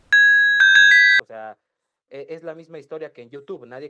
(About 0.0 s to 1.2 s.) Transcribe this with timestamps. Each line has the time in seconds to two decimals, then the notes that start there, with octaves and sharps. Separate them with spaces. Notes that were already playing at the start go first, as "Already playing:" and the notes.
0.13 G#6
0.60 G6
0.75 G#6
0.91 B6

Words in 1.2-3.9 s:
O sea, e, es la misma historia que en YouTube. Nadie